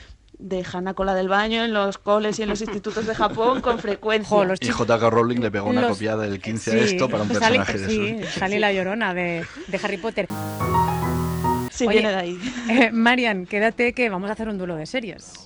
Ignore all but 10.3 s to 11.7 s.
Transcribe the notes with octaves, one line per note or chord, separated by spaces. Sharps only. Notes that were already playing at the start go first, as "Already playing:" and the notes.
Already playing: G#2 D#3
E2 B2 C#6
A#5
G#5
E2 B2 B5
B2 A#5